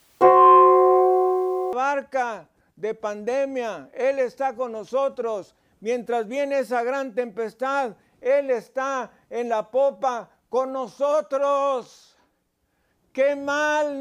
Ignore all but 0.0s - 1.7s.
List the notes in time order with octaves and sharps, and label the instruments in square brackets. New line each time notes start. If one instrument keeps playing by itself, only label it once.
[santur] F#4 C5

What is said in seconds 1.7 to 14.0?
barca de pandemia. Él está con nosotros. Mientras viene esa gran tempestad, él está en la popa con nosotros. ¿Qué mal